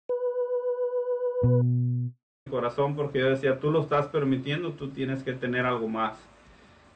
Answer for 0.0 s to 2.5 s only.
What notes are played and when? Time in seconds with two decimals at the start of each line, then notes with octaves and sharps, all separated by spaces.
0.09 B4
1.43 B2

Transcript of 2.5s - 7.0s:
corazón porque yo decía, tú lo estás permitiendo, tú tienes que tener algo más.